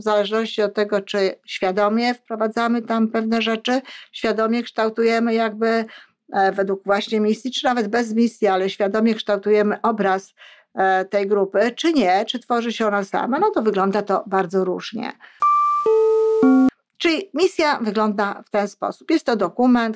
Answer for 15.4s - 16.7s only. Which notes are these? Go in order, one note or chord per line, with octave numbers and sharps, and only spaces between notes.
D6
A4
C4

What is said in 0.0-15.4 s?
zależności od tego, czy świadomie wprowadzamy tam pewne rzeczy, świadomie kształtujemy jakby e, według właśnie misji, czy nawet bez misji, ale świadomie kształtujemy obraz E, tej grupy, czy nie, czy tworzy się ona sama, no to wygląda to bardzo różnie.